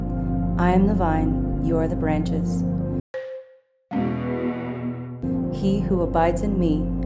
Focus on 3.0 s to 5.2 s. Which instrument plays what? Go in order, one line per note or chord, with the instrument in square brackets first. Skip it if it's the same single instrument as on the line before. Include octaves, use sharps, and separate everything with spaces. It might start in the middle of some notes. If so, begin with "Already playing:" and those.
[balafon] C5
[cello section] E2 B2 [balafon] G#3 C#4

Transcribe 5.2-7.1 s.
He who abides in me,